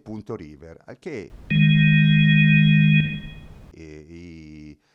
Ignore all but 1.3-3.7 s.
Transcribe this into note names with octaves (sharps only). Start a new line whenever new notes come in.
D#3 G#3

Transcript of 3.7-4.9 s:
eh, i